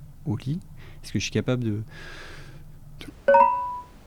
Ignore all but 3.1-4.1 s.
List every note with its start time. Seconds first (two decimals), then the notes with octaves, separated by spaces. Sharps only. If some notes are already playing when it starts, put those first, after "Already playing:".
3.28 C#5
3.34 A#5
3.40 B5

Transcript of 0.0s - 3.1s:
au lit? Est-ce que je suis capable de,